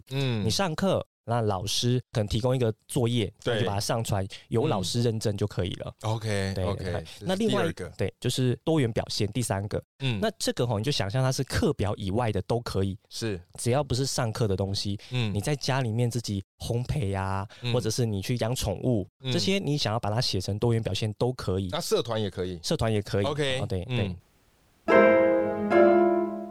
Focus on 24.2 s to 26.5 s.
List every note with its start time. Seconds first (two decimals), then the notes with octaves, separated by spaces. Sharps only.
24.88 G#3 E4 A#4 C5
25.71 E4 F4 D5